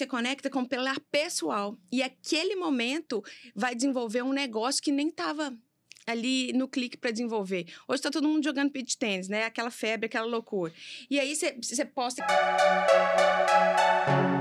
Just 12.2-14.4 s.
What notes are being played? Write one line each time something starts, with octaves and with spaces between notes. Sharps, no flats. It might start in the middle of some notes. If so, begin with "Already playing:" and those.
Already playing: F#3 E5 G#5
D5 F#5
D5 F#5
C#5 E5
D5 F#5
E5 G#5
F#5 A5
C#3 F#3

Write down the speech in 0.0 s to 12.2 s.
você conecta com o pilar pessoal. E aquele momento vai desenvolver um negócio que nem estava ali no clique para desenvolver. Hoje tá todo mundo jogando beach tênis, né? Aquela febre, aquela loucura. E aí você posta